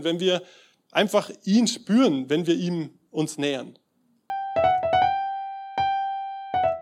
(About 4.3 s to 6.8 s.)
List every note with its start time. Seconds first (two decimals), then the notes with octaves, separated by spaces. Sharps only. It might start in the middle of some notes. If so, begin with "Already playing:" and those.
Already playing: G5
4.56 E5
4.64 F#5
4.83 E5
4.93 F#5
5.02 G5
5.78 G5
6.54 F#5
6.64 E5